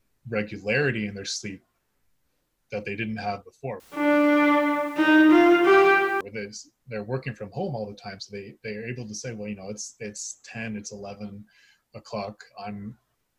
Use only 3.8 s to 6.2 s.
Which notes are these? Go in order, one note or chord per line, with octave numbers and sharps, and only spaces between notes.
D4
D#4
F4
G4